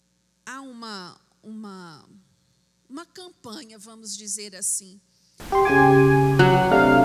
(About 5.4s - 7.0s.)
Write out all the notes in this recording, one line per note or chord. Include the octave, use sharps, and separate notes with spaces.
G4 C6
C#3 G4 G#5 D6
F#3 F#5
C3 A3 D4 F5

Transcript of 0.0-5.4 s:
há uma uma uma campanha, vamos dizer assim,